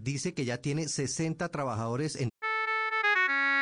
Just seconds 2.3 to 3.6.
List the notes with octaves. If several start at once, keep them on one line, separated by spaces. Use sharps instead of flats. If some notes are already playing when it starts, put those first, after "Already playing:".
A4
A4
A4
G#4
F#4
C#4